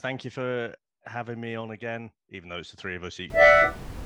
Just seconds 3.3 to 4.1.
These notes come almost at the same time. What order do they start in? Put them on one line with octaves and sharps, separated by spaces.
E5 D5 F#5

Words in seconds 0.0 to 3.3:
Thank you for having me on again, even though it's the three of us each